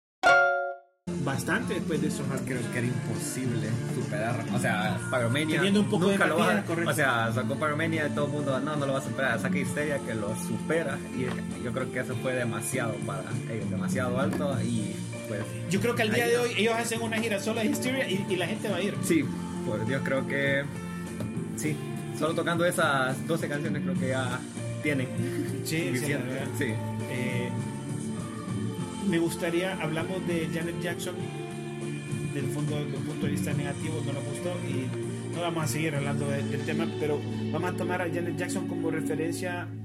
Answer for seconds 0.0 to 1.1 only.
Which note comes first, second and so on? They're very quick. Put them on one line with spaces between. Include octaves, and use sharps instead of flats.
F#4 F5 C#5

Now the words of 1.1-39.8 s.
bastante después de esos Creo que era imposible superar. O sea, Pyromania. Teniendo un poco de nunca lo va correcto. O sea, sacó Pyromania y todo el mundo, no, no lo va a superar. Saca Histeria que lo supera. Y yo creo que eso fue demasiado para ellos, demasiado alto. Y pues, Yo creo que al día de no. hoy ellos hacen una gira sola de Hysteria y, y la gente va a ir. sí, por Dios, creo que. Sí, solo tocando esas 12 canciones creo que ya tienen. Sí. Sí. Eh, me gustaría, hablamos de Janet Jackson del fondo del punto de vista negativo, no nos gustó y no vamos a seguir hablando de- del tema, pero vamos a tomar a Janet Jackson como referencia